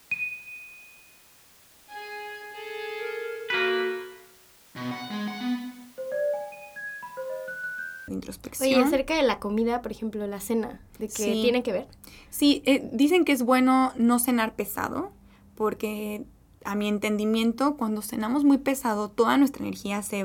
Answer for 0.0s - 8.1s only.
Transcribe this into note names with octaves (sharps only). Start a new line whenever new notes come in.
D#7
G#4 G#5
G#4 A4
A#4
A#3 F#4 A4 B4
B2
F#5
G#3
F#5
B3
C5
D5
G#5
D#7
G#6
B5
C5
D#5
F#6
F#6
G6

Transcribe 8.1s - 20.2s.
de introspección. Oye, acerca de la comida, por ejemplo, la cena, de que Sí. tiene que ver. Sí, eh, dicen que es bueno no cenar pesado, porque a mi entendimiento, cuando cenamos muy pesado, toda nuestra energía se